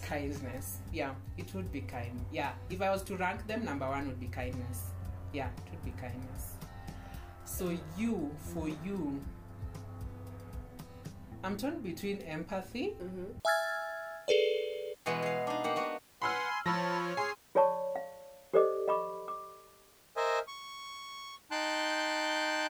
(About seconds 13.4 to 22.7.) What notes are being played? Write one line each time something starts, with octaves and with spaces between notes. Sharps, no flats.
E5 G#5 E6 F6 G#6 A6
G#4 A4 B4 D5
B2 E3 G#3 B3
G#4 F5
D4 D#4
A#3 G4 F#5
B3 F#4
B4 F#5 G#5 B5 C6 E6 F6
F3 C#5 A5 B5 E6 F6 A#6
G#4 G#5 C6 C7
F4 G#4 C#5 D5 A5 C#6
F5
G4 A4 C5 D5 D#5 D6
D#5 F5 B5 C#6 D6
D6
A#4 C5 D#5 E5 G#5
C#6
D#4 G5 A5 C6 F#6 G6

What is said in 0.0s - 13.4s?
kindness yeah it would be kind yeah if i was to rank them number one would be kindness yeah it would be kindness so you for you i'm torn between empathy Mm-hmm.